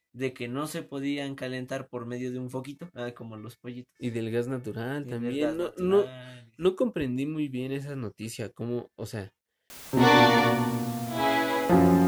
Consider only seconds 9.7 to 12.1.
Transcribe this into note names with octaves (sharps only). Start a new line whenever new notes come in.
C3
B2 D4 F#4 A#4 D5
A#2
B2
C#4 E4 G#4 B4
F3
F#2 F#3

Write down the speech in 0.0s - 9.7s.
de que no se podían calentar por medio de un foquito, ah, como los pollitos. Y del gas natural y también. gas No, no, natural. no comprendí muy bien esa noticia, como, o sea,